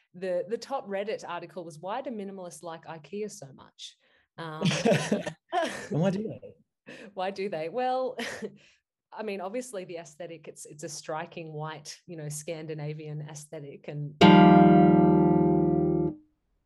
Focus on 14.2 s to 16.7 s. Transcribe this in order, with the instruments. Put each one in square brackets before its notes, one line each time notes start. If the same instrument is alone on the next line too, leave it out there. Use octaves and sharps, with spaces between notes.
[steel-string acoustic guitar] D#2 F3 G3 F5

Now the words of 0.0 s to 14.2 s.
the the top Reddit article was why do minimalists like IKEA so much? Um, why do they? Why do they? Well, I mean, obviously the aesthetic, it's it's a striking white, you know, Scandinavian aesthetic and